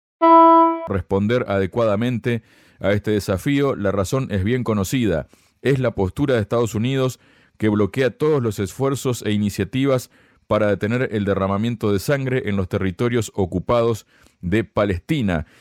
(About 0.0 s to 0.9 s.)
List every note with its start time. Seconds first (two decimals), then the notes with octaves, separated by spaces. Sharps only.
0.22 E4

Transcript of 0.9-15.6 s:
responder adecuadamente a este desafío. La razón es bien conocida. Es la postura de Estados Unidos que bloquea todos los esfuerzos e iniciativas para detener el derramamiento de sangre en los territorios ocupados de Palestina,